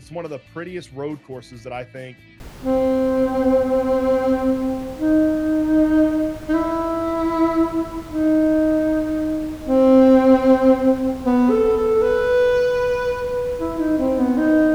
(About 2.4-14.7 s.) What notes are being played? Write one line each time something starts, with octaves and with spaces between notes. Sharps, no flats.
C4
D#4
D#4
E4
D#4
C4
B3
A4
A4
B4
E4
D#4
C4
B3
D#4